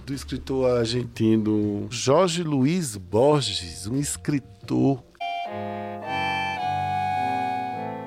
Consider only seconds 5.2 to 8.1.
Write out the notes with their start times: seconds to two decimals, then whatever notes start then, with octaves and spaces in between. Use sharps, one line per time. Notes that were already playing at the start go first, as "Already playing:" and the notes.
Already playing: F5 G5
5.48 G#2 F3 G#3
6.04 F#2 C#3 E3 G5 A5
6.59 G2 D3 G3 F#5 G#5
7.14 A#2 G3 C4
7.70 A2 E3 A3 C4